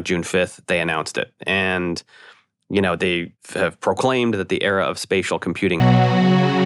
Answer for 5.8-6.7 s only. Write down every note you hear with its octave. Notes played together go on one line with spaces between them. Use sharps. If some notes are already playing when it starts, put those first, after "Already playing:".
Already playing: B2 F#3 F#4
C#3 F#3 F#4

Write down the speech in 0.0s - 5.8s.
June 5th, they announced it. And, you know, they have proclaimed that the era of spatial computing